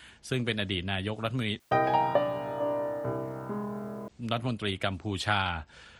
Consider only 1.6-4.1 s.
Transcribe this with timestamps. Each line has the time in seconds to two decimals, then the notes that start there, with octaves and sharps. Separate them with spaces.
1.71 C2 D#5 G5
1.87 G#5
1.93 G5 A#5
2.15 D4 D5
2.60 D4
3.04 C2
3.49 G#3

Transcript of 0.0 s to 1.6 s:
ซึ่งเป็นอดีตนายกรั